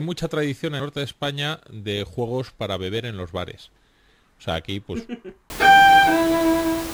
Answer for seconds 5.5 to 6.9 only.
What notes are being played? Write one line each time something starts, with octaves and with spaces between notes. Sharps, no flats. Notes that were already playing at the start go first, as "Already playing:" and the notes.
G5
E4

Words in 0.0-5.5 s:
hay mucha tradición en el norte de España de juegos para beber en los bares. O sea, aquí pues